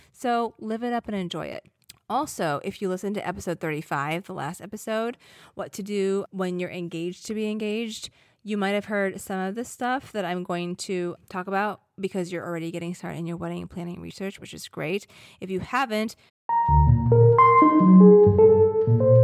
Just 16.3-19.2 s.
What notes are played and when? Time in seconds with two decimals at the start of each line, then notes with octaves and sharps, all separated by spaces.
16.49 A#5
16.69 D2
16.87 A#2
17.12 A#4
17.38 C6
17.62 D#4
17.80 F#3
18.00 G#4
18.26 G2
18.39 A4
18.88 A#2
19.00 C5